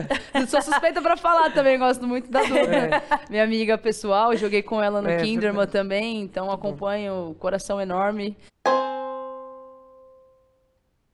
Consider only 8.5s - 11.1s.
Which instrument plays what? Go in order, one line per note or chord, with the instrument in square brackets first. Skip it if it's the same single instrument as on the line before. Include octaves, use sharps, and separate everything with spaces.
[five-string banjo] C4 C5 G#5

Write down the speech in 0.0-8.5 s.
Eu sou suspeita pra falar também, gosto muito da Duda. Minha amiga pessoal, joguei com ela no É, Kinderman também, então acompanho, coração enorme.